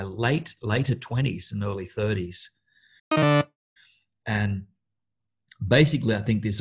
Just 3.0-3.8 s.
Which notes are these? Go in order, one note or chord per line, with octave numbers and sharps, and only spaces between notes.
D#4
D#3
D3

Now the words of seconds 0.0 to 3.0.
late later twenties and early thirties,